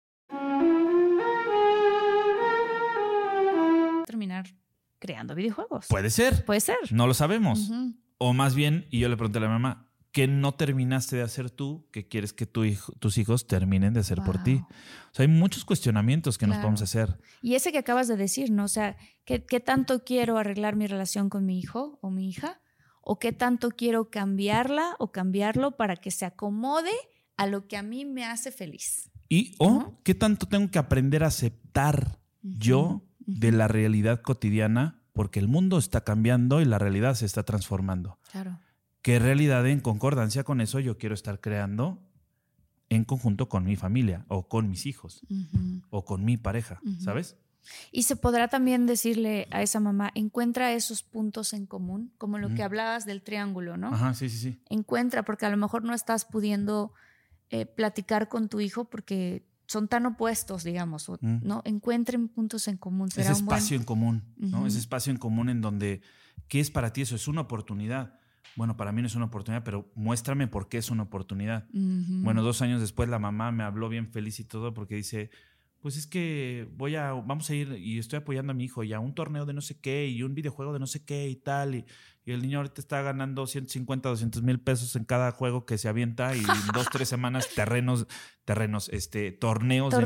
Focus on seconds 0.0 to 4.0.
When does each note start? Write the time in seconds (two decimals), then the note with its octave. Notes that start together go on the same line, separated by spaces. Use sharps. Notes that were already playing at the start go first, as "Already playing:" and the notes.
0.31 C#4
0.60 E4
0.90 F4
1.20 A#4
1.50 G#4
2.38 A#4
2.68 A#4
2.96 G#4
3.26 G4
3.56 E4